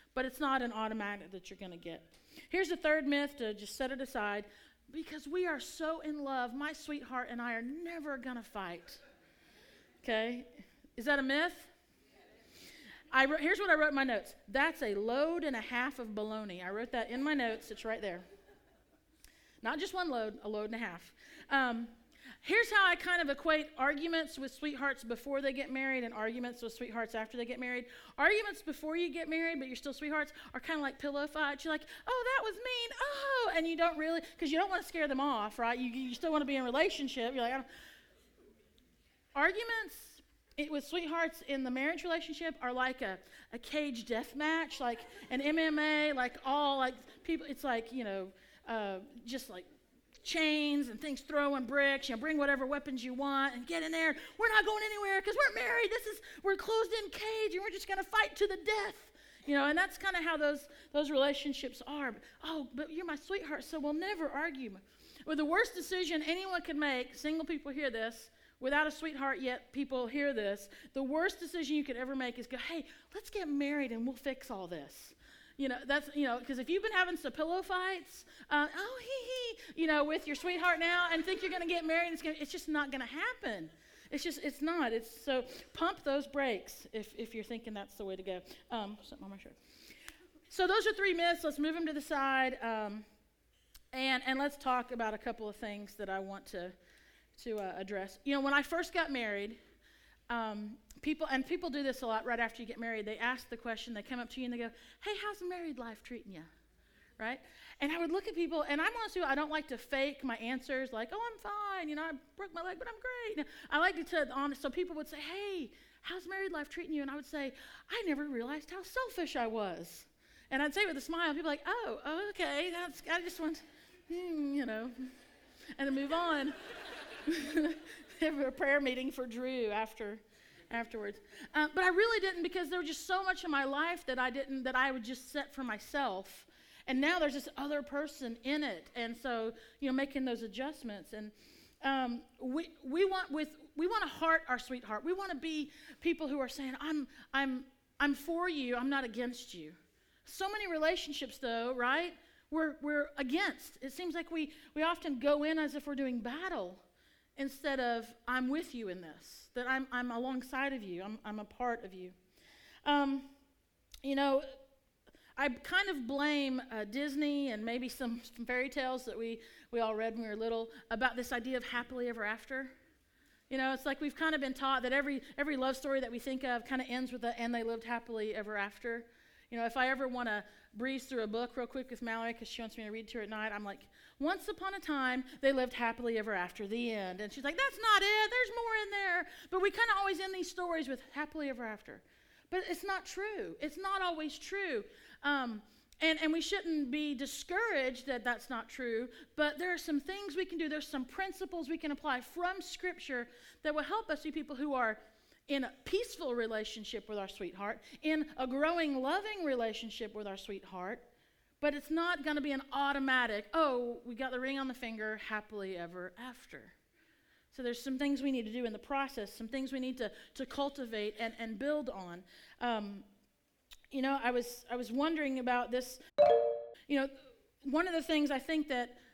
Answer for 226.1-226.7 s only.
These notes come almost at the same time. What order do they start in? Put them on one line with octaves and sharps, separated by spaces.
D5 F5 D#5 A#4